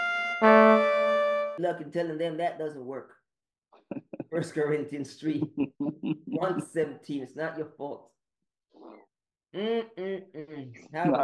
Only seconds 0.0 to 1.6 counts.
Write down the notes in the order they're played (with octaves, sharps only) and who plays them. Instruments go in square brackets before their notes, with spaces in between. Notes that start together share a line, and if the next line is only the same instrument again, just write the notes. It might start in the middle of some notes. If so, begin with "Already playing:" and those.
Already playing: [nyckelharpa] F5
[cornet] A3 [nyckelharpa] D5